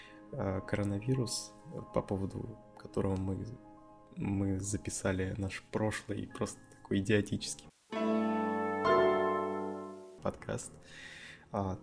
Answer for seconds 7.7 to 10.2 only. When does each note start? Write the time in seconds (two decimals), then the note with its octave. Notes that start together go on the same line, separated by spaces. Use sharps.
7.92 G2 A3 E4 A4
8.85 F#4 A#4 E5 C6 F6 A6